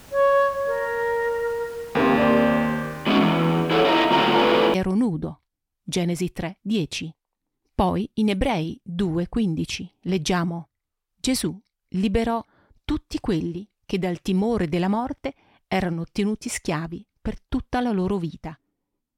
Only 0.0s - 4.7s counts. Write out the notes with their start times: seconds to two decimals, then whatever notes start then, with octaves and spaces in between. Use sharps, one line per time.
0.12 C#5
0.67 A#4
1.95 D#2 C3 A#3 C4
2.18 C5 D5
3.06 F#3 G#3 B3 C#4 D#4 F#4
3.21 E2
3.71 E4 G#4 A4 C#5 F#5
3.85 E4 F4 D#5 E5 G#5 A#5
4.11 A2 D3 F#3 C4 F4 A#5
4.34 A2 A3 D4 F4 B4 G#5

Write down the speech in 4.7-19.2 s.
ero nudo. Genesi 3, 10. Poi in Ebrei 2:15 leggiamo Gesù liberò tutti quelli che dal timore della morte erano tenuti schiavi per tutta la loro vita.